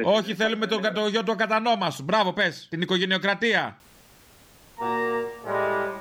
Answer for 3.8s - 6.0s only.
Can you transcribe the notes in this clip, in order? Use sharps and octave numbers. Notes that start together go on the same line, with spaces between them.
A#2 A#3 F#4 A#5
A2 G3 G#3